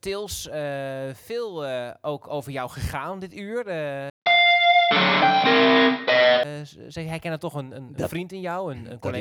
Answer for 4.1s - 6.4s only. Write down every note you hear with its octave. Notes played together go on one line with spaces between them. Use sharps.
F5
D3 F#3
C2 G5
C4 A#4
B4 D#5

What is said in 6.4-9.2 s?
Ze herkennen toch een, een Dat- vriend in jou, een, een Dat collega.